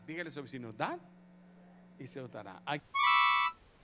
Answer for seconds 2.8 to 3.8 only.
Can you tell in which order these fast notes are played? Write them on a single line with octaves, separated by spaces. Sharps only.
C#6 D6 B5 E6